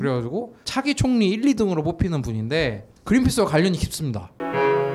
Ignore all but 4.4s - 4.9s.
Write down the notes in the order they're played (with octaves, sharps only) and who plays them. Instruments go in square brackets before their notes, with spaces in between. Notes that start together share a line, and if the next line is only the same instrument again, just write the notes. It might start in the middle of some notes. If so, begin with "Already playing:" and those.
Already playing: [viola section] E3 C#4 F#4
[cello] C#3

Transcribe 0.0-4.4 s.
그래가지고 차기 총리 1, 2등으로 뽑히는 분인데 그린피스와 관련이 깊습니다.